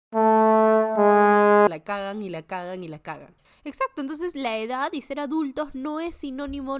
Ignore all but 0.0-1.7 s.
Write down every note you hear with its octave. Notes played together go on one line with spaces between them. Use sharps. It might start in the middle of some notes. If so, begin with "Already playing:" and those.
A3
G#3